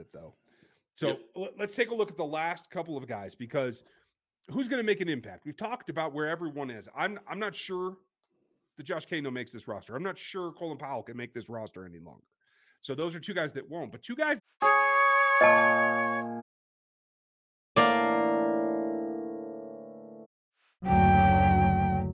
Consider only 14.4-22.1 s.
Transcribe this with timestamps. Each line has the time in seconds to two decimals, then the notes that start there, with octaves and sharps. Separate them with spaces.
14.62 G#4 C#5 C#6
15.41 A#2 D#5 A5
17.76 A2 D3 E3 A#3 D5
20.86 F#1 D2 F#3 G5